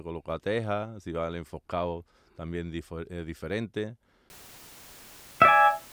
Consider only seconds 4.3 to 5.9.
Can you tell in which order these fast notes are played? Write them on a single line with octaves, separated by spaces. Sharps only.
E5 D5 G#5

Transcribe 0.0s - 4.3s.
a colocar teja, si va al enfocado también es diferente.